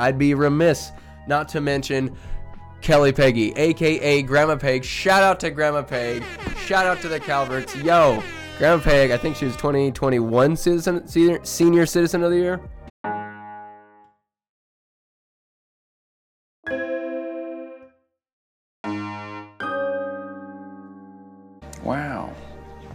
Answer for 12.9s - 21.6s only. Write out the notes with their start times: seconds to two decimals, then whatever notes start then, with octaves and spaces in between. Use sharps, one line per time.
13.04 G#2
16.67 C4 E4 G#6
18.84 G#2
19.60 G2 C#4 D6 D#6 G6